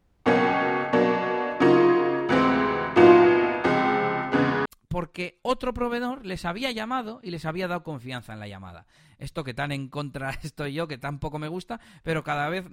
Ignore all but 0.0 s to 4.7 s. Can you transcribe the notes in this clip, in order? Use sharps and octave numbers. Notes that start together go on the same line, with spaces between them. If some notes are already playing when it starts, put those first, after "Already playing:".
C#2 B2 F#3 A#3 C#4
B2 F#3 A#3 D4
C#3 F#3 A#3 D#4 F4
D2 C3 E3 G#3 C4
C2 A#2 F#3 B3 D#4 F4
C#2 C3 F3 G#3
E2 C#3 E3 G#3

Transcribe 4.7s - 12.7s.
porque otro proveedor les había llamado y les había dado confianza en la llamada. Esto que tan en contra estoy yo, que tampoco me gusta, pero cada vez mm,